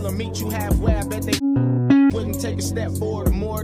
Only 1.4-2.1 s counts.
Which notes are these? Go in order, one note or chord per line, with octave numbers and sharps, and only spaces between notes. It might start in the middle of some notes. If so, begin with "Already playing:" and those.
Already playing: C#4
B2
C#4